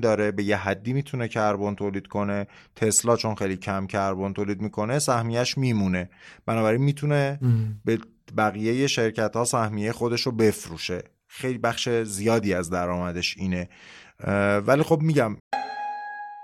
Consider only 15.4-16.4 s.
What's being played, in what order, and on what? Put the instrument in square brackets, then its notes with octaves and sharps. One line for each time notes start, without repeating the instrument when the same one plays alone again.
[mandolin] G#5